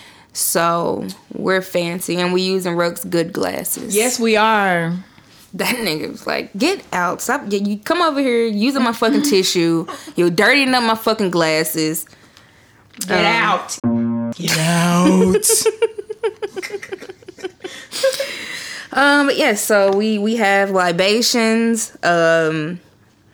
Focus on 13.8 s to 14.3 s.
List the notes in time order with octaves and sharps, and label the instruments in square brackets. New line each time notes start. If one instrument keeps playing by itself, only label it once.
[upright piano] A#2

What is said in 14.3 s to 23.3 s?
Get out. Um, but yeah, so we we have libations. Um,